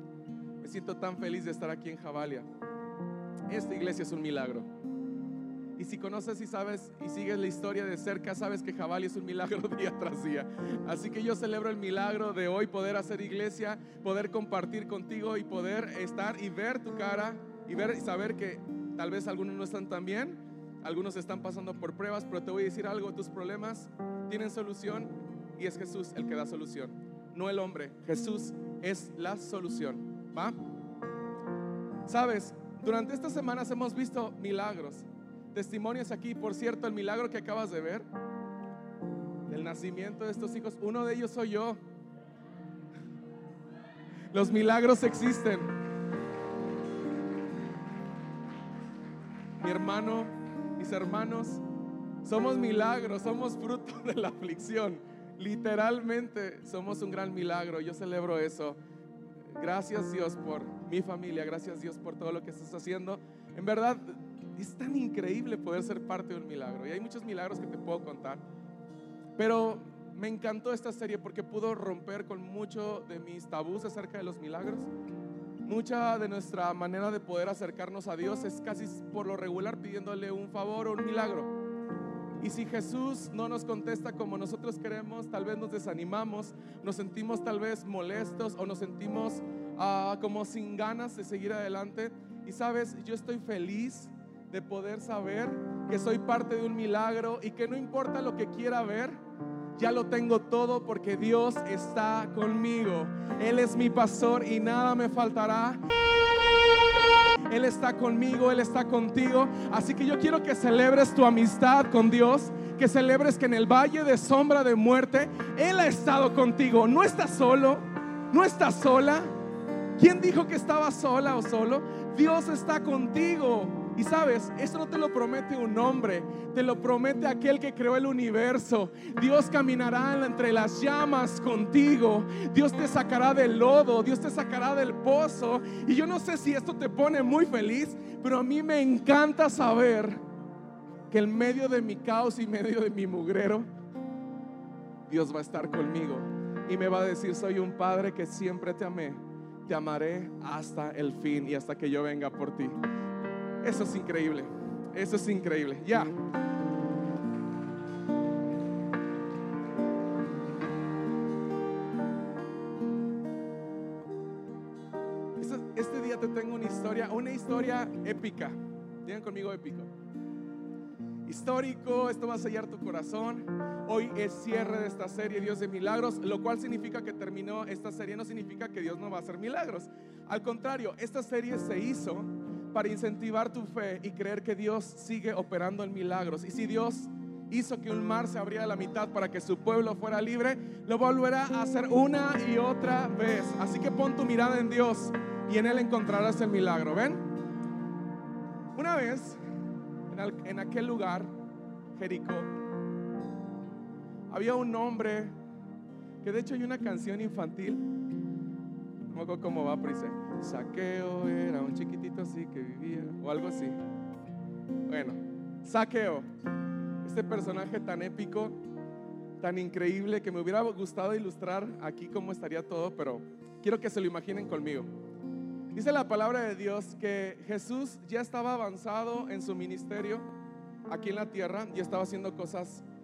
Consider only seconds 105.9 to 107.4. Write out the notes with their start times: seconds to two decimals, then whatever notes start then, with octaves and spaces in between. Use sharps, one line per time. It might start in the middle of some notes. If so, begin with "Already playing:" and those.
Already playing: A#4
106.39 A#4
106.98 A#4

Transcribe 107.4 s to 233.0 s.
Él está conmigo, Él está contigo. Así que yo quiero que celebres tu amistad con Dios, que celebres que en el valle de sombra de muerte, Él ha estado contigo. No estás solo, no estás sola. ¿Quién dijo que estaba sola o solo? Dios está contigo. Y sabes, esto no te lo promete un hombre, te lo promete aquel que creó el universo. Dios caminará entre las llamas contigo. Dios te sacará del lodo, Dios te sacará del pozo. Y yo no sé si esto te pone muy feliz, pero a mí me encanta saber que en medio de mi caos y medio de mi mugrero, Dios va a estar conmigo y me va a decir, soy un padre que siempre te amé, te amaré hasta el fin y hasta que yo venga por ti. Eso es increíble. Eso es increíble. Ya. Este, este día te tengo una historia, una historia épica. Digan conmigo épico. Histórico, esto va a sellar tu corazón. Hoy es cierre de esta serie Dios de Milagros, lo cual significa que terminó esta serie, no significa que Dios no va a hacer milagros. Al contrario, esta serie se hizo para incentivar tu fe y creer que Dios sigue operando en milagros. Y si Dios hizo que un mar se abriera a la mitad para que su pueblo fuera libre, lo volverá a hacer una y otra vez. Así que pon tu mirada en Dios y en Él encontrarás el milagro. ¿Ven? Una vez, en, aquel lugar, Jericó, había un hombre que de hecho hay una canción infantil. No me cómo va, pero Saqueo era un chiquitito así que vivía, o algo así. Bueno, Saqueo, este personaje tan épico, tan increíble, que me hubiera gustado ilustrar aquí cómo estaría todo, pero quiero que se lo imaginen conmigo. Dice la palabra de Dios que Jesús ya estaba avanzado en su ministerio aquí en la tierra, ya estaba haciendo cosas,